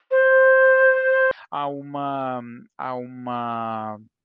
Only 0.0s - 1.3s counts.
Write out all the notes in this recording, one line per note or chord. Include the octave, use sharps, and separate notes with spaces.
C5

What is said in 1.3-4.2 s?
a uma a uma